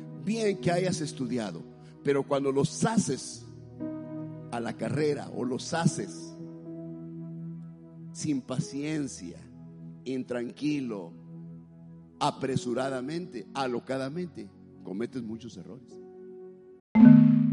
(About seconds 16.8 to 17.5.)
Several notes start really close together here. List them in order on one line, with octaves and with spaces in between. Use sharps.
A3 B3 D#3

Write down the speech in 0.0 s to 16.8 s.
bien que hayas estudiado, pero cuando los haces a la carrera o los haces sin paciencia, intranquilo, apresuradamente, alocadamente, cometes muchos errores.